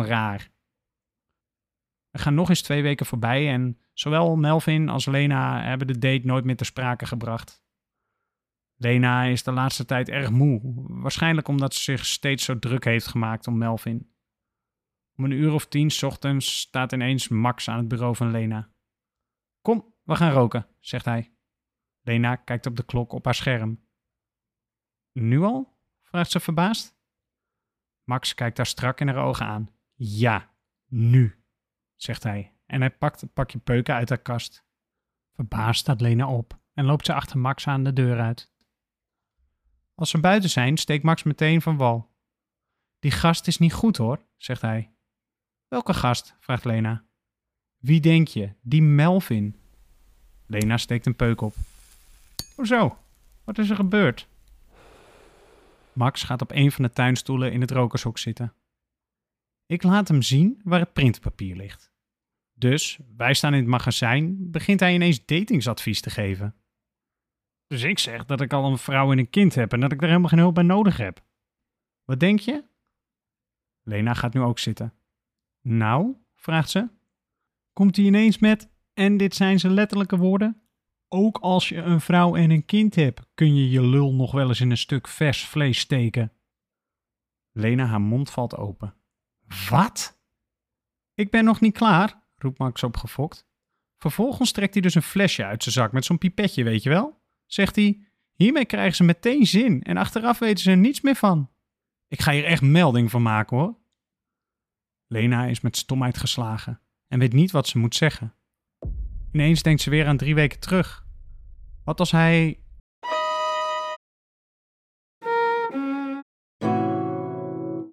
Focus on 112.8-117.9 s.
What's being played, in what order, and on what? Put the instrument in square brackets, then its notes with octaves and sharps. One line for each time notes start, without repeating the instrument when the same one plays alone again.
[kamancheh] D#5 B5
[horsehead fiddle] A#4
C#4
[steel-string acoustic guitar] A2 C3 E3 C#4 E4 F#4